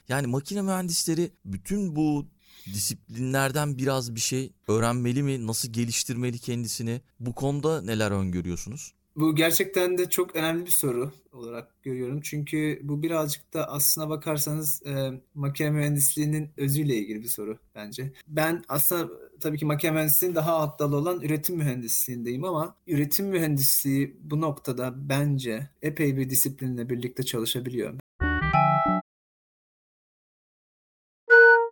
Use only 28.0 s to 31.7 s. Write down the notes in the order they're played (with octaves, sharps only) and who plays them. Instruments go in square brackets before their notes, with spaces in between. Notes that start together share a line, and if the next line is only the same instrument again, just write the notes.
[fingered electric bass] D#2 D4 [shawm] F#4
[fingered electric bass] C2 D#3 [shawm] G4
[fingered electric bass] D3 F3 [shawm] E5 [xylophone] G5 G#5
[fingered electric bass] F#3 D4
[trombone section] A#4 [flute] F#6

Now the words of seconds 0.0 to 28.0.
Yani makine mühendisleri bütün bu disiplinlerden biraz bir şey öğrenmeli mi? Nasıl geliştirmeli kendisini? Bu konuda neler öngörüyorsunuz? Bu gerçekten de çok önemli bir soru olarak görüyorum. Çünkü bu birazcık da aslına bakarsanız e, makine mühendisliğinin özüyle ilgili bir soru bence. Ben aslında tabii ki makine mühendisliğinin daha alt dalı olan üretim mühendisliğindeyim ama üretim mühendisliği bu noktada bence epey bir disiplinle birlikte çalışabiliyor.